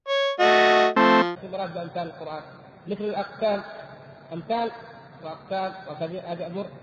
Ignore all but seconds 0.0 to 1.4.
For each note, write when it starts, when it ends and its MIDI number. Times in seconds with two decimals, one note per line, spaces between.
0.08 0.30 73
0.40 0.87 57
0.40 0.87 66
0.40 0.87 75
0.96 1.32 53
0.96 1.22 57
0.96 1.22 60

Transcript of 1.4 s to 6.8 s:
في المراد بأمثال القرآن. مثل الأقسام أمثال واقسام هذه أمور